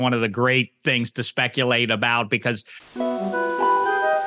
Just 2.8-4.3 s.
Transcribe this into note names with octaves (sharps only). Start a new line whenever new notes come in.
B3 F#4 E5
G3
F4 B4
F4 G4 A5 B5
G#4 G5
D#5